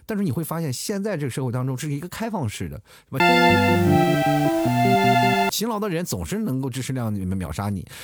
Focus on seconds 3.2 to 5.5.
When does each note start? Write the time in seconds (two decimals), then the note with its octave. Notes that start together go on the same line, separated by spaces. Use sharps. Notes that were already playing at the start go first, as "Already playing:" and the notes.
Already playing: F3 F5 A5
3.29 B3
3.49 G2
3.68 F3
3.87 D3 E5 G5
4.07 D3
4.26 D3
4.45 E4
4.65 B2 F5 A5
4.85 G3
5.04 B2
5.23 G3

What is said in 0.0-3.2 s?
但是你会发现现在这个社会当中是一个开放式的，是吧？